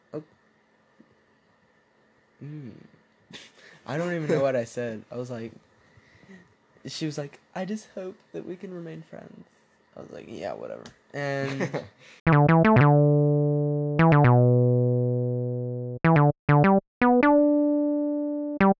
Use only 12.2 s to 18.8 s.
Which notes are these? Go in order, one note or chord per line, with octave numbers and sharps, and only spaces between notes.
E3
D3
E3
A3
B2
D3
E3
D3
B2
E3
D3
D3
G3
B3
D4
G3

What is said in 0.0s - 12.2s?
oh, mm. I don't even know what I said. I was like, she was like, I just hope that we can remain friends. I was like, yeah, whatever. And